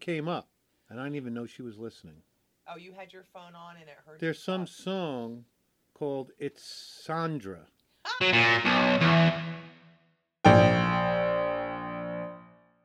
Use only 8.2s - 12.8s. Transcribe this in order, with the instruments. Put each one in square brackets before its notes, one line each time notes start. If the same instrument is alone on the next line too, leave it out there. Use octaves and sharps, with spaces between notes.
[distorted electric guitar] F#3
A#2
B1
E2
[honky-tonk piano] A#1 G5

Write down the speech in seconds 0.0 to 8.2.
came up, and I didn't even know she was listening. oh, you had your phone on and it heard There's some talk. song called "It's Sandra."